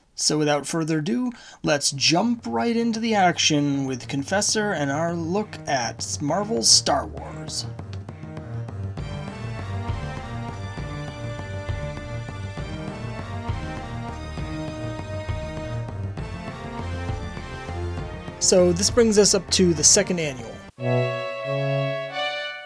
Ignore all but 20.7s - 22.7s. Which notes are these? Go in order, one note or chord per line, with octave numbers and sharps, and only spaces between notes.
B2 C#5 E5
C#3 C#5 E5
D5 F#5